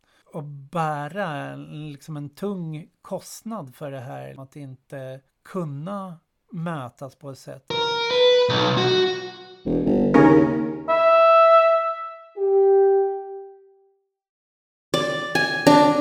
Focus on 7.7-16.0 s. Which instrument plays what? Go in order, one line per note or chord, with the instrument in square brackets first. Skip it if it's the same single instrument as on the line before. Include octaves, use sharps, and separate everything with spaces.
[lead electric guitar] A#4
B4
B1
F#4
[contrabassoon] E1
G1
[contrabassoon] D#2 [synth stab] C#3 C#4 A#4
[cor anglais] E5
[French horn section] G4
[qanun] D5
G#5
D4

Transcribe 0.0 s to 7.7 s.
och bära liksom en tung kostnad för det här. Att inte kunna mötas på ett sätt.